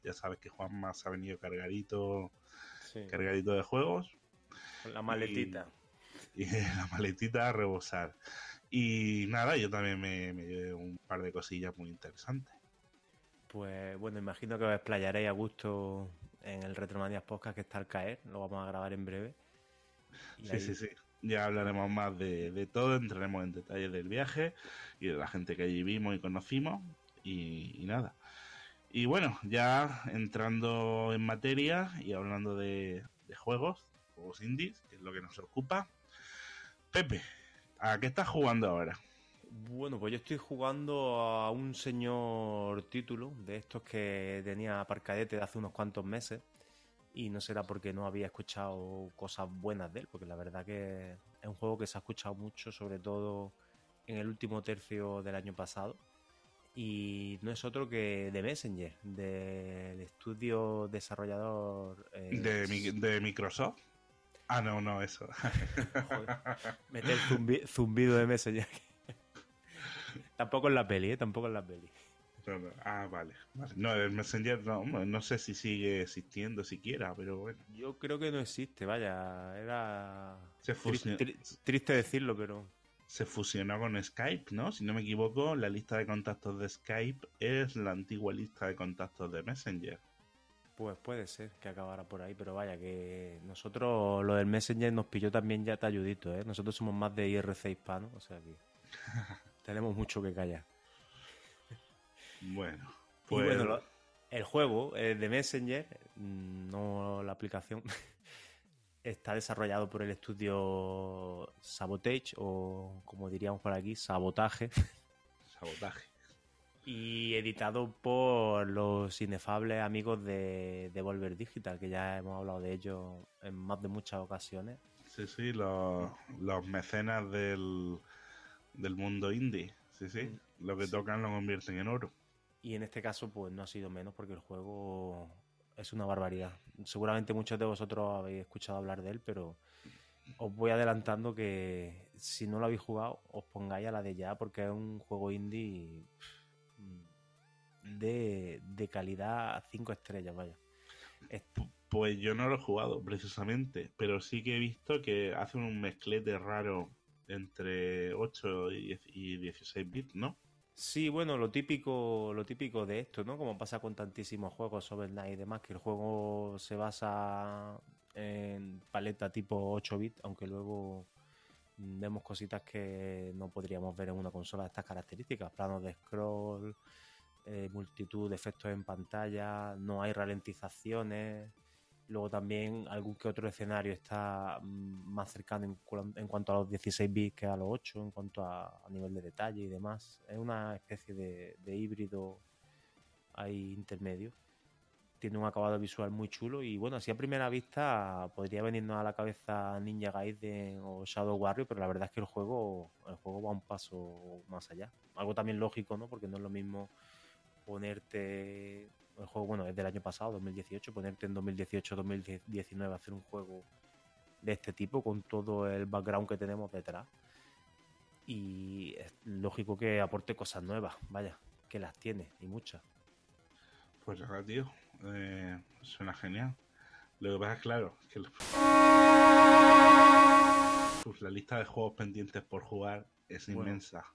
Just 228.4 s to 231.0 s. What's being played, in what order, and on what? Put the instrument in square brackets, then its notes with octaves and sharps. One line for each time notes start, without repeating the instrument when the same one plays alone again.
[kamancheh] C#4 D#4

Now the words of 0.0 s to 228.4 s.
Ya sabes que Juanma se ha venido cargadito, Sí. cargadito de juegos. Con la maletita. Y, y la maletita a rebosar. Y nada, yo también me, me llevé un par de cosillas muy interesantes. Pues bueno, imagino que os explayaréis a gusto en el Retromanias Podcast que está al caer. Lo vamos a grabar en breve. Y Sí, ahí- sí, sí. Ya hablaremos más de, de todo, entraremos en detalles del viaje y de la gente que allí vimos y conocimos. Y, y nada. Y bueno, ya entrando en materia y hablando de, juegos, juegos indies, que es lo que nos ocupa. Pepe, ¿a qué estás jugando ahora? Bueno, pues yo estoy jugando a un señor título de estos que tenía aparcadete de hace unos cuantos meses, Y no será porque no había escuchado cosas buenas de él, porque la verdad que es un juego que se ha escuchado mucho, sobre todo en el último tercio del año pasado. Y no es otro que The Messenger, del estudio desarrollador. eh, ¿De, mi- de Microsoft? Ah, no, no, eso. Mete el zumbi- zumbido de Messenger. Tampoco en la peli, ¿eh? Tampoco en la peli. No, no. Ah, vale. vale. No, el Messenger no, no sé si sigue existiendo siquiera, pero bueno. Yo creo que no existe, vaya. Era. Se tri- fusionó. tri- triste decirlo, pero. Se fusionó con Skype, ¿no? Si no me equivoco, la lista de contactos de Skype es la antigua lista de contactos de Messenger. Pues puede ser que acabara por ahí, pero vaya, que nosotros lo del Messenger nos pilló también ya talludito, ¿eh? Nosotros somos más de IRC hispano, o sea que tenemos mucho que callar. Bueno, Y pues bueno, el juego eh, de Messenger, mm, no la aplicación, está desarrollado por el estudio Sabotage, o como diríamos por aquí, Sabotaje, sabotaje. y editado por los inefables amigos de Devolver Digital, que ya hemos hablado de ellos en más de muchas ocasiones. Sí, sí, los, los mecenas del, del mundo indie. Sí, sí. Lo que tocan lo convierten en oro. Y en este caso, pues no ha sido menos porque el juego es una barbaridad. Seguramente muchos de vosotros habéis escuchado hablar de él, pero os voy adelantando que si no lo habéis jugado, os pongáis a la de ya porque es un juego indie de, de calidad 5 estrellas, vaya. Es- Pues yo no lo he jugado precisamente, pero sí que he visto que hacen un mezclete raro entre 8 y 10 y 16 bits, ¿no? Sí, bueno, lo típico, lo típico de esto, ¿no? Como pasa con tantísimos juegos sobre Night y demás, que el juego se basa en paleta tipo 8 bits, aunque luego vemos cositas que no podríamos ver en una consola de estas características, planos de scroll, eh, multitud de efectos en pantalla, no hay ralentizaciones. Luego también algún que otro escenario está mm, más cercano en, cuan- en cuanto a los 16 bits que a los 8, en cuanto a, nivel de detalle y demás. Es una especie de, de híbrido ahí intermedio. Tiene un acabado visual muy chulo y bueno, así a primera vista podría venirnos a la cabeza Ninja Gaiden o Shadow Warrior, pero la verdad es que el juego, el juego va un paso más allá. Algo también lógico, ¿no? Porque no es lo mismo ponerte el juego, bueno, es del año pasado, 2018, ponerte en 2018-2019 a hacer un juego de este tipo con todo el background que tenemos detrás. Y es lógico que aporte cosas nuevas, vaya, que las tiene y muchas. Pues nada, tío. eh, suena genial. Lo que pasa es, claro, que